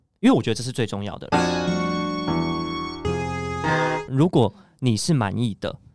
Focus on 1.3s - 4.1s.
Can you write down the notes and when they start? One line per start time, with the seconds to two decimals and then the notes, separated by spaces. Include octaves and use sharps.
1.32 F2 D4 F#4 G#5 A5 F6
1.67 F3 G3 A3 C#6
2.28 E2
3.05 F2 C3 F3 G#4
3.64 B2 D#3 A#5